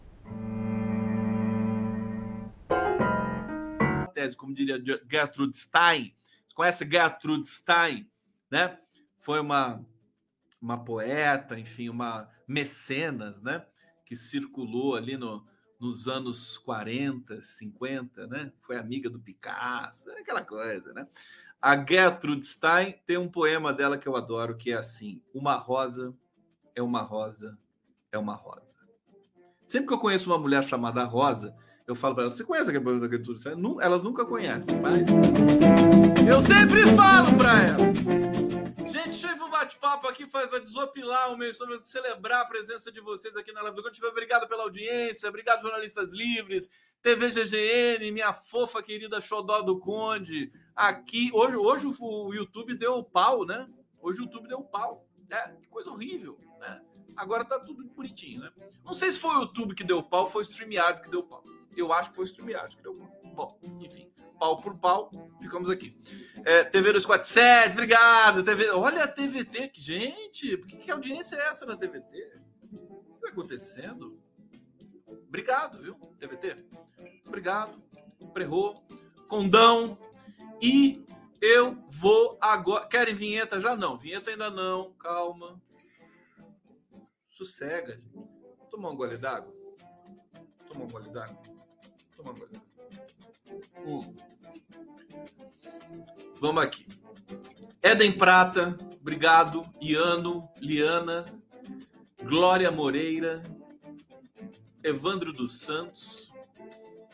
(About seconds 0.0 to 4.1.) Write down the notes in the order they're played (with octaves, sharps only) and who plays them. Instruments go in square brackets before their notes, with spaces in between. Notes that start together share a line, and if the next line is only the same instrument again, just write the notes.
[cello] A2 G3
[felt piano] E2 F4 G#4 C5 F#5 F6
F4 F#4 G#4
F1 G3 C5 D#5 B5 F6
D#4
F#1 D2 A#4 C#6 B6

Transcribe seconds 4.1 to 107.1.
tese. Como diria Gertrude Stein. Você conhece Gertrude Stein, né? Foi uma, uma poeta, enfim, uma mecenas, né? Que circulou ali no, nos anos 40, 50, né? Foi amiga do Picasso, aquela coisa, né? A Gertrude Stein tem um poema dela que eu adoro, que é assim: Uma rosa é uma rosa é uma rosa. Sempre que eu conheço uma mulher chamada Rosa, eu falo para ela: Você conhece aquele poema da Gertrude Stein? Elas nunca conhecem, mas eu sempre falo para elas. Bate-papo aqui, vai desopilar o meu sobre celebrar a presença de vocês aqui na Live do Conte. Obrigado pela audiência, obrigado, jornalistas livres, TV GGN, minha fofa querida Xodó do Conde. Aqui, hoje, hoje o YouTube deu pau, né? Hoje o YouTube deu pau. É, que coisa horrível, né? Agora tá tudo bonitinho, né? Não sei se foi o YouTube que deu pau, foi o StreamYard que deu pau. Eu acho que foi o StreamYard que deu pau. Bom, enfim, pau por pau, ficamos aqui. É, TV 247, obrigado. TV... Olha a TVT aqui, gente. Por que, que audiência é essa na TVT? O que está acontecendo? Obrigado, viu, TVT? Obrigado. Prerrou, condão. E eu vou agora. Querem vinheta já? Não. Vinheta ainda não. Calma. Sossega, gente. Tomar um gole d'água. Tomar um gole d'água. Tomar um gole d'água. Vamos aqui. Eden Prata, obrigado. Iano, Liana, Glória Moreira, Evandro dos Santos.